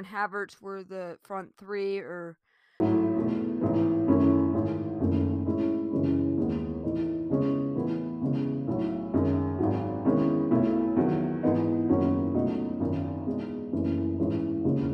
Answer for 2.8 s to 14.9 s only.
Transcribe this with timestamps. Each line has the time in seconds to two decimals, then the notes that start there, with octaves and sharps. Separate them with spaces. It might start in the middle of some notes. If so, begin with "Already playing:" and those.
Already playing: A1 G#2 F#3 A3 E4
3.16 E2 B2 A3
3.61 A1 G#2 E3
4.07 F#2 D#3 A3 C#4 E4
4.53 A1 G#2 D#3
5.00 F#1 F#2 D#3 A3
5.46 A2 G#3 C#4 E4
5.91 F#2 C#3 E3 G#3 C#4
6.37 D#2 D#3 G#3 B3
6.83 A2 E3 A3 D#4
7.30 E2 C#3 G#3 C#4
7.75 A2 E3 B3 E4
8.21 E2 C#3 G#3
8.67 B1 A2 F#3
9.14 F#2 D#3 G#3
9.59 G#1 G#2 F#3
10.05 E2 D#3 G#3 C#4 E4
10.51 B1 B2 A3 E4
10.96 E2 D#3 F#3
11.43 G#2 E3 B3 D#4
11.89 F#1 E2 D#3 F#3 C#4
12.34 C#2 B2 F#3 A3 D#4
12.80 G#1 F#2 D#3
13.26 E2 B2 G#3 D#4
13.73 F#1 F#2 E3 A3
14.18 A1 G#2 E3 G#3 C#4
14.64 E1 D#2 C#3 G#3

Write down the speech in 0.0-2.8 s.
and Havertz were the front three, or